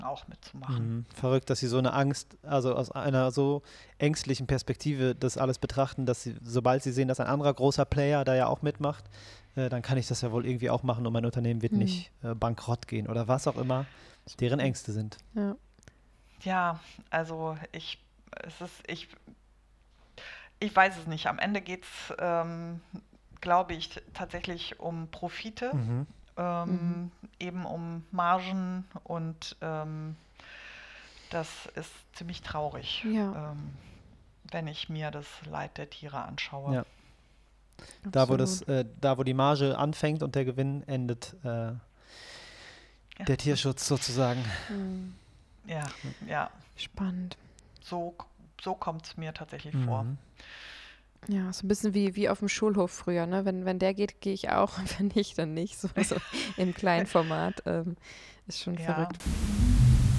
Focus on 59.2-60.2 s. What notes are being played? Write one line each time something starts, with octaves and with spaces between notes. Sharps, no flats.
D2 D#3
G#3
G1 B3
D2 B2
D1 C#4
G2 C#3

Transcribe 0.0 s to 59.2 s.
auch mitzumachen. Mhm. Verrückt, dass sie so eine Angst, also aus einer so ängstlichen Perspektive das alles betrachten, dass sie, sobald sie sehen, dass ein anderer großer Player da ja auch mitmacht, äh, dann kann ich das ja wohl irgendwie auch machen und mein Unternehmen wird mhm. nicht äh, bankrott gehen oder was auch immer deren Ängste sind. Ja, ja also ich, es ist, ich ich weiß es nicht. Am Ende geht es, ähm, glaube ich, tatsächlich um Profite, mhm. Ähm, mhm. eben um Margen und ähm, das ist ziemlich traurig, ja. Ähm, wenn ich mir das Leid der Tiere anschaue. Ja. Da wo, das, äh, da, wo die Marge anfängt und der Gewinn endet, äh, ja. der Tierschutz sozusagen. Mhm. Ja, ja. Spannend. So so kommt es mir tatsächlich mhm. vor. Ja, so ein bisschen wie, wie auf dem Schulhof früher, ne? Wenn, wenn der geht, gehe ich auch und wenn nicht, dann nicht. So, so im kleinen Format. Ähm, ist schon ja. verrückt,